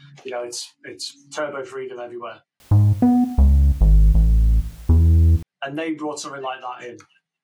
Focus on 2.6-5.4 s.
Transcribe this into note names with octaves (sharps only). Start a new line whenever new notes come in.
G#2
B3
C#2
G#1
A1
E2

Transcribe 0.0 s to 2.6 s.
you know it's it's turbo freedom everywhere,